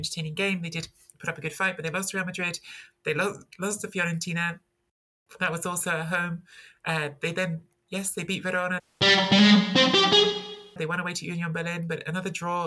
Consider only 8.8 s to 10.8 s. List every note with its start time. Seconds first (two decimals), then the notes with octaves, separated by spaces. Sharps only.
9.02 G3
9.32 G3
9.39 G#3
9.76 C4
9.94 G4
10.12 G#4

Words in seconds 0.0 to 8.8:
entertaining game. They did put up a good fight, but they lost to Real Madrid. They lost, lost to Fiorentina. That was also at home. Uh, they then, yes, they beat Verona.